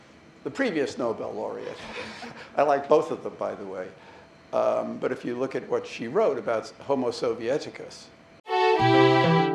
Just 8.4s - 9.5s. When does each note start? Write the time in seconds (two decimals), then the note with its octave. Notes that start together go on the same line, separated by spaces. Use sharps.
8.49 F#4 A4
8.79 B2 E4 G4
8.94 C3
9.24 E3
9.37 D3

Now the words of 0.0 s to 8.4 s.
the previous Nobel laureate, I like both of them, by the way. Um, but if you look at what she wrote about Homo Sovieticus,